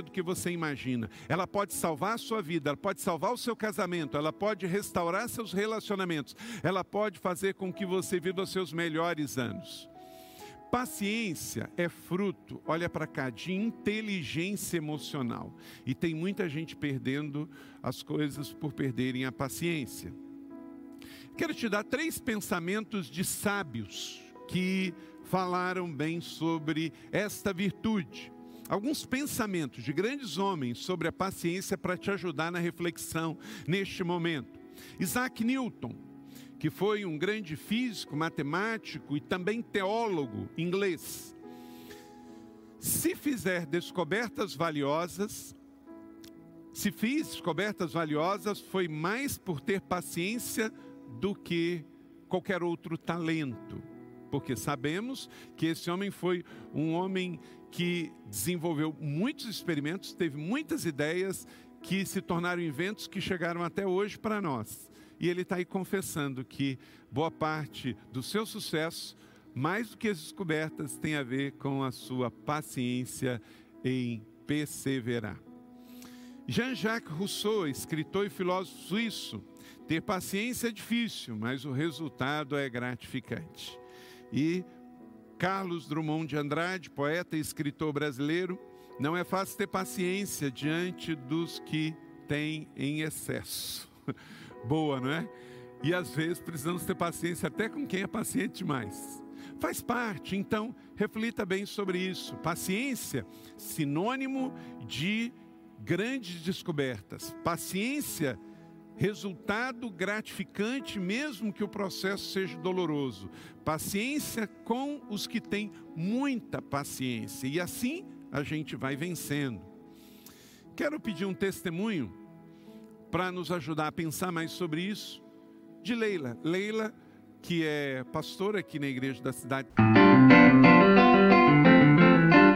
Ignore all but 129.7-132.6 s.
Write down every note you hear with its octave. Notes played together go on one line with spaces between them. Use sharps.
A2
G3 D4 F4
C3
F3 B3 D4 F4
C3
F3 B3 D4 F4
G3
B3 F4
G3
B3 F4
D3
F3 A3 C4
D3
F3 A3 C4
E3
G3 D4 F4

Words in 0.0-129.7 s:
do que você imagina. Ela pode salvar a sua vida, ela pode salvar o seu casamento, ela pode restaurar seus relacionamentos, ela pode fazer com que você viva os seus melhores anos. Paciência é fruto, olha para cá, de inteligência emocional. E tem muita gente perdendo as coisas por perderem a paciência. Quero te dar três pensamentos de sábios que falaram bem sobre esta virtude. Alguns pensamentos de grandes homens sobre a paciência para te ajudar na reflexão neste momento. Isaac Newton, que foi um grande físico, matemático e também teólogo inglês. Se fizer descobertas valiosas, se fiz descobertas valiosas, foi mais por ter paciência do que qualquer outro talento, porque sabemos que esse homem foi um homem que desenvolveu muitos experimentos, teve muitas ideias que se tornaram inventos que chegaram até hoje para nós. E ele está aí confessando que boa parte do seu sucesso, mais do que as descobertas, tem a ver com a sua paciência em perseverar. Jean-Jacques Rousseau, escritor e filósofo suíço, ter paciência é difícil, mas o resultado é gratificante. E Carlos Drummond de Andrade, poeta e escritor brasileiro, não é fácil ter paciência diante dos que têm em excesso. Boa, não é? E às vezes precisamos ter paciência até com quem é paciente demais. Faz parte, então, reflita bem sobre isso. Paciência, sinônimo de grandes descobertas. Paciência, resultado gratificante, mesmo que o processo seja doloroso. Paciência com os que têm muita paciência, e assim a gente vai vencendo. Quero pedir um testemunho para nos ajudar a pensar mais sobre isso, de Leila. Leila, que é pastora aqui na igreja da cidade